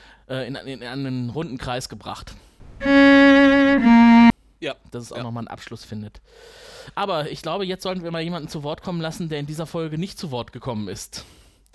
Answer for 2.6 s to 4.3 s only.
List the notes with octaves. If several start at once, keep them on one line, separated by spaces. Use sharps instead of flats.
C#4
A#3